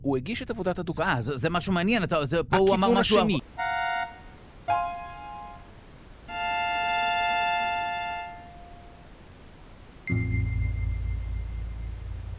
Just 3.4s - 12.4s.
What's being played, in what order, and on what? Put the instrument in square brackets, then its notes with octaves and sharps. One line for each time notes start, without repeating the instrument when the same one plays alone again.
[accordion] F5 F#5 A#5
[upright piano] F5 G#5 C6
[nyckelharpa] F5 A5
[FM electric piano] A1 F2 C7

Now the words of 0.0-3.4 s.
הוא הגיש את עבודת הדוקטורט. אה, זה, זה משהו מעניין, אתה, זה, פה הוא אמר משהו השני.